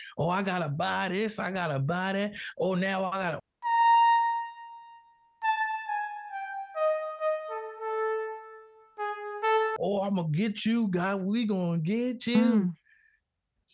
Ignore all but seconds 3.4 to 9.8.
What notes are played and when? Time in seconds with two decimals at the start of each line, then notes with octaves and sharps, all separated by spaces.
3.65 A#5
5.43 A5
5.88 G#5
6.32 G5
6.76 D#5
7.21 D#5
7.50 A4
7.80 A4
8.99 G#4
9.43 A4